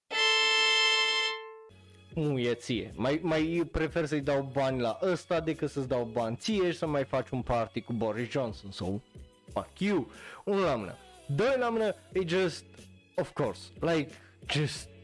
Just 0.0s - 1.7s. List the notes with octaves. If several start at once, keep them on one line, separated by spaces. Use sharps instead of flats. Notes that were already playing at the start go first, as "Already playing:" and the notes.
A4 C6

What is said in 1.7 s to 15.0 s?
nu e ție. Mai, mai prefer să-i dau bani la ăsta decât să-ți dau bani ție și să mai faci un party cu Boris Johnson. So, fuck you. Unul la mână. Doi la mână, e just, of course, like, just,